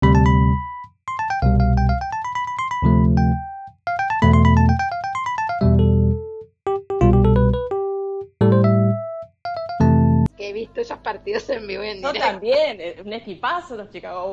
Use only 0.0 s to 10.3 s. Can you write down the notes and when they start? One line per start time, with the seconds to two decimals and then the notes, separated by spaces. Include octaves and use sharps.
0.02 D2 C3 G3 B5
0.15 A5
0.26 B5
1.08 C6
1.19 A5
1.30 G5
1.42 C2 B2 G3 F5
1.60 F5
1.77 G5
1.89 F5
2.01 G5
2.13 A5
2.25 B5
2.35 B5
2.47 B5
2.59 C6
2.71 B5
2.82 D2 C3 F3 A3
3.17 G5
3.87 F5
3.99 G5
4.10 A5
4.22 E2 B2 A3 B5
4.33 C6
4.45 B5
4.57 A5
4.69 G5
4.79 G5
4.92 F5
5.04 G5
5.15 C6
5.26 B5
5.38 A5
5.49 F5
5.61 E2 B2 G3 E5
5.79 A4
6.67 G4
6.90 G4
7.01 C2 B2 G3 F4
7.13 G4
7.24 A4
7.36 B4
7.53 B4
7.71 G4
8.41 A2 G3 A4
8.52 C5
8.64 E5
9.45 F5
9.57 E5
9.69 F5
9.80 F2 C3 E3 A3 A5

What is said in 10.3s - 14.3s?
que he visto esos partidos en vivo en Yo también, eh, un equipazo los Chicago